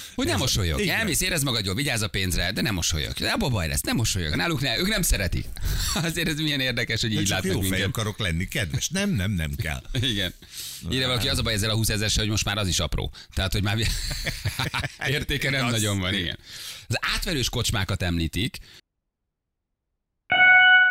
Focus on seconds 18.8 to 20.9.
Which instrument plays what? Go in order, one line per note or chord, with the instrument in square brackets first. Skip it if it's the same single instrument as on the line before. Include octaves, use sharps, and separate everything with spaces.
[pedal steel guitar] F#5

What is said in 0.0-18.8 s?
Hogy ez nem a- mosolyog. Igen. Elmész, érezd magad jól, vigyázz a pénzre, de nem mosolyog. De abba baj lesz, nem mosolyog. Náluk ne, ők nem szeretik. Azért ez milyen érdekes, hogy De így látnak jó minket. akarok lenni, kedves. Nem, nem, nem kell. Igen. Írja valaki, az a baj ezzel a 20 ezer hogy most már az is apró. Tehát, hogy már értéke nem Az- nagyon van, igen. Az átverős kocsmákat említik,